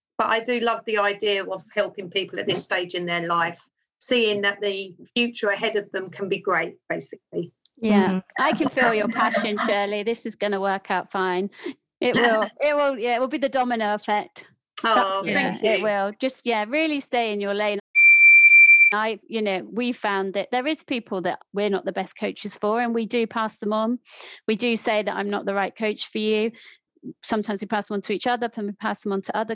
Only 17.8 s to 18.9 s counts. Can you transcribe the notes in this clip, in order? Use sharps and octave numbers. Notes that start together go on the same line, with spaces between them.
D7